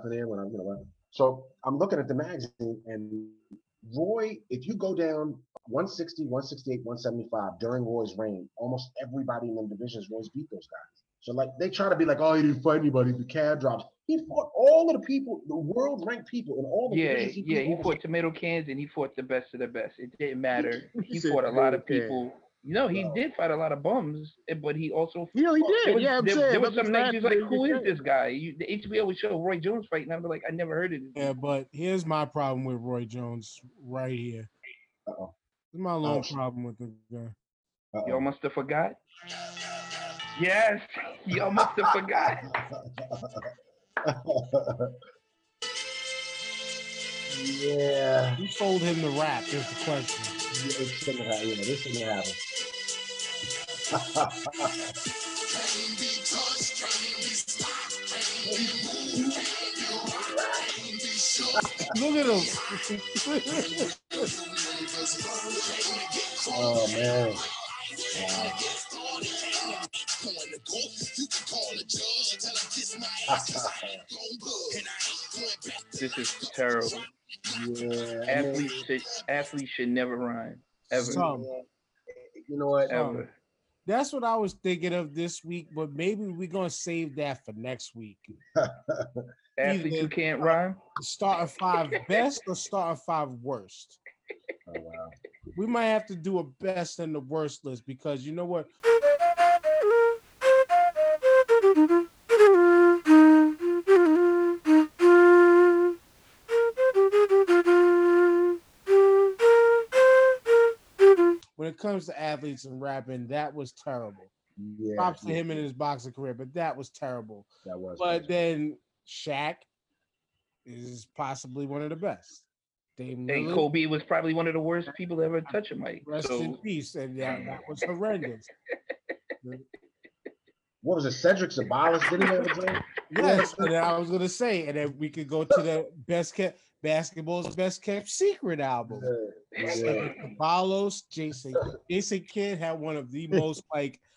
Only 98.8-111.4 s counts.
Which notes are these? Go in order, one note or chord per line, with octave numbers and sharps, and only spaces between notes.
A#4
D5
F5
F5
D#5
G#4
A#4
C5
F5
D#5
C5
A#4
G4
D#4
F4
A#4
G#4
G4
F4
D#4
F4
G4
F4
D#4
F4
D#4
F4
A#4
C5
G4
G#4
G4
F4
F4
G4
A#4
C5
A#4
G4
F4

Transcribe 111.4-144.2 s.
When it comes to athletes and rapping, that was terrible. Yeah. Props to him in his boxing career, but that was terrible. That was. But then Shaq is possibly one of the best. Dame Hey, Lillard, Kobe was probably one of the worst people to ever touch a mic. rest in peace, and that, that was horrendous. what was it? Cedric Ceballos didn't he have a drink? Yes, and I was gonna say, and then we could go to the best kept basketball's best kept secret album. Yeah. yeah. Jason, Jason Kidd had one of the most like